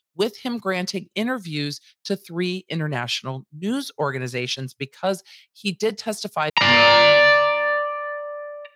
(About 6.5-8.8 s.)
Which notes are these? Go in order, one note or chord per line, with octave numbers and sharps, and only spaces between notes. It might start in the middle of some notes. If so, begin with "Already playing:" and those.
D5 A#5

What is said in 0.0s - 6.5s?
with him granting interviews to three international news organizations because he did testify